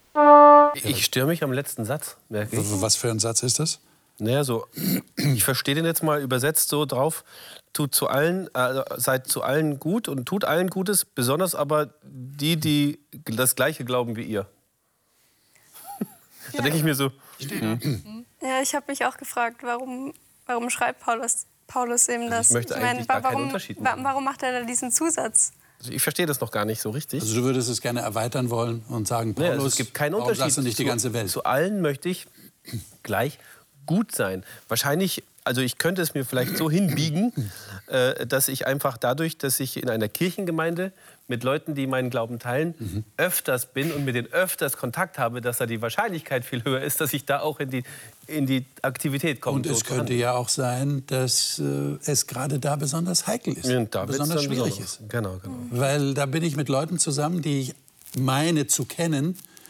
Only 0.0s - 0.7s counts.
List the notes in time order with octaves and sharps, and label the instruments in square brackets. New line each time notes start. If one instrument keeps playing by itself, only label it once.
[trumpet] D4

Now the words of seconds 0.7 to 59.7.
Ich störe mich am letzten Satz. Was für ein Satz ist das? Naja, so, ich verstehe den jetzt mal übersetzt so drauf, tut zu allen, äh, seid zu allen gut und tut allen Gutes, besonders aber die, die das Gleiche glauben wie ihr. da denke ich mir so. Hm. Ja, ich habe mich auch gefragt, warum, warum schreibt Paulus, Paulus eben das? Also ich möchte ich eigentlich meine, warum, Unterschied machen. warum macht er da diesen Zusatz? Also ich verstehe das noch gar nicht so richtig. Also du würdest es gerne erweitern wollen und sagen, Paulus, nee, also es gibt keinen Unterschied. Warum nicht die ganze Welt? Zu allen möchte ich gleich gut sein. Wahrscheinlich, also ich könnte es mir vielleicht so hinbiegen, äh, dass ich einfach dadurch, dass ich in einer Kirchengemeinde mit Leuten, die meinen Glauben teilen, mhm. öfters bin und mit denen öfters Kontakt habe, dass da die Wahrscheinlichkeit viel höher ist, dass ich da auch in die, in die Aktivität komme. Und es könnte ja auch sein, dass äh, es gerade da besonders heikel ist, ja, da besonders schwierig besonders. ist. Genau, genau. Weil da bin ich mit Leuten zusammen, die ich meine zu kennen